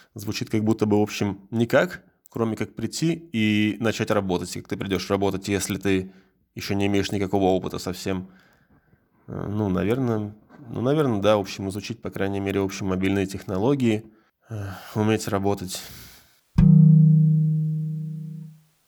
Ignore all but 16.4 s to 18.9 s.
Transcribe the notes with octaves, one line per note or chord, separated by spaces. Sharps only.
D#3 F#3